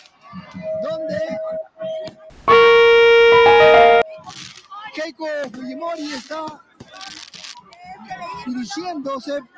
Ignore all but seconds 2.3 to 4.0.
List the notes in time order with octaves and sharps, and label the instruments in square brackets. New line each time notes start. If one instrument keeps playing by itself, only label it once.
[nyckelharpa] A#4 [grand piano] C#6
[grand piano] B5
G#5
D#5
F5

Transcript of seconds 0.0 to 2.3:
donde